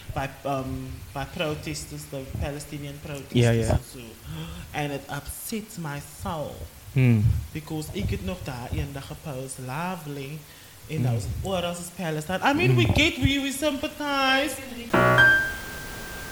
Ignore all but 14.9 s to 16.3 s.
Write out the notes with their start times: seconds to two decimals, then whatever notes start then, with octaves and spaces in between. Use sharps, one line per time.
14.94 B1
15.18 G6